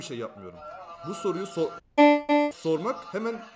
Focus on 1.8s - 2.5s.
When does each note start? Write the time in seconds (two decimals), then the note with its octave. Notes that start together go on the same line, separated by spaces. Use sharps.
1.98 D4
2.29 D4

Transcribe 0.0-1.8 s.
bir şey yapmıyorum? Bu soruyu so-